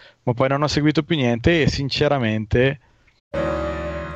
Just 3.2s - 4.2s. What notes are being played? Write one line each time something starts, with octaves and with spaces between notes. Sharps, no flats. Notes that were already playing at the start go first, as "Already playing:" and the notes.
D2 G#2 B2 E3 C#5 D5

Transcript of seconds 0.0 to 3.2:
ma poi non ho seguito più niente e sinceramente